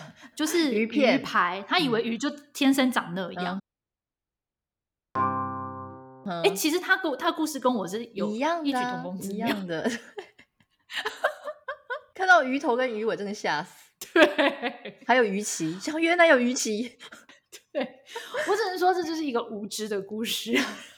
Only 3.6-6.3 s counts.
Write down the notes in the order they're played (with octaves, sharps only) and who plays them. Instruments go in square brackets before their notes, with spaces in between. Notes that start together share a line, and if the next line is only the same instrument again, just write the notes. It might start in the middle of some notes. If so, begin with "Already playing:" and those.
[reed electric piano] G2 E4 D6 [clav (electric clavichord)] C3 [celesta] C6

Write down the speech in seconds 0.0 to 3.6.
就是 鱼片鱼排，他以为鱼就天生长那样。